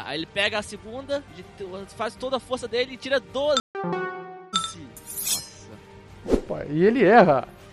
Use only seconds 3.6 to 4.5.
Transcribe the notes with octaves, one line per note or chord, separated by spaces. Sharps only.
G4
F3
F#4